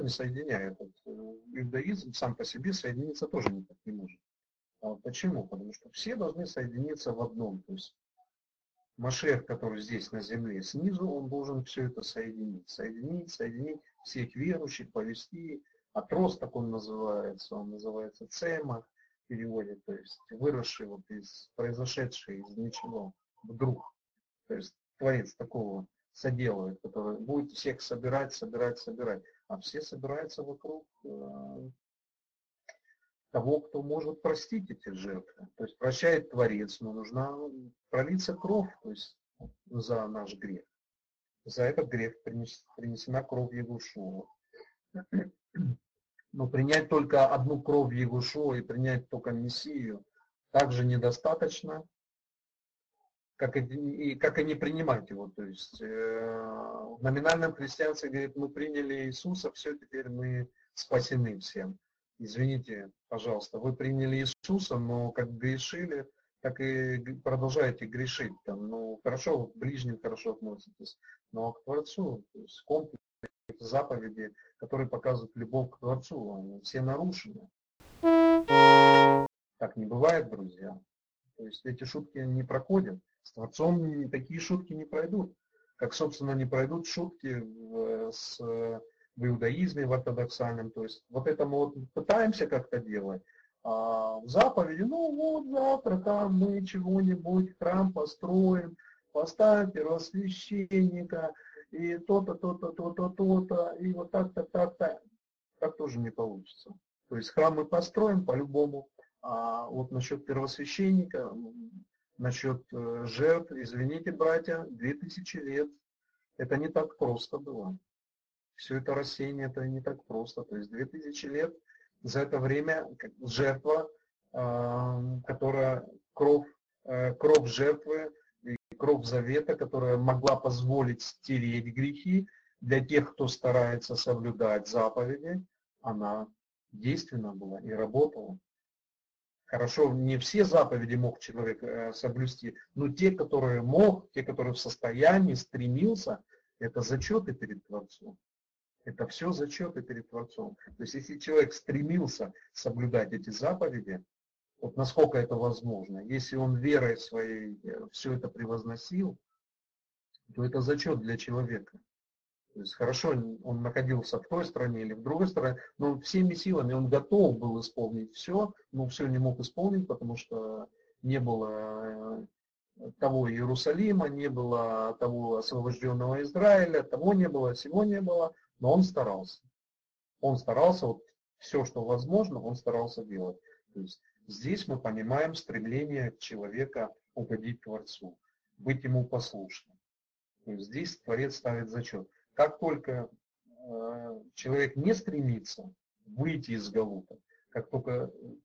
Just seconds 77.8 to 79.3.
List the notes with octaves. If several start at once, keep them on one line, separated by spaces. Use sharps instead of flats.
E4
C#3 A#4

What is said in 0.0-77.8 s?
не соединяет. Э, иудаизм сам по себе соединиться тоже никак не может. А почему? Потому что все должны соединиться в одном. То есть Машех, который здесь на земле снизу, он должен все это соединить. Соединить, соединить всех верующих, повести. Отросток он называется, он называется цема в переводе, то есть выросший вот из, произошедший из ничего вдруг. То есть творец такого соделывает, который будет всех собирать, собирать, собирать. А все собираются вокруг э, того, кто может простить эти жертвы. То есть прощает Творец, но нужна пролиться кровь то есть, за наш грех. За этот грех принесена кровь Егушуа. Но принять только одну кровь Егушуа и принять только Мессию также недостаточно, как и, как и не принимать его. То есть э, в номинальном христианстве говорит, мы приняли Иисуса, все, теперь мы спасены всем. Извините, пожалуйста, вы приняли Иисуса, но как грешили, так и продолжаете грешить. Там, ну, хорошо, к ближним хорошо относитесь, но к Творцу, то есть комплекс заповеди, которые показывают любовь к Творцу, они все нарушены.